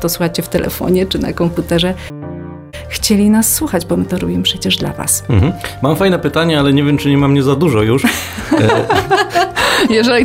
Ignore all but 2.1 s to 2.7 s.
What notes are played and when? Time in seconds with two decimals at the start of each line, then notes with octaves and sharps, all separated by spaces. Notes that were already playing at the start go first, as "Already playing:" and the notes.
Already playing: D3
2.22 F2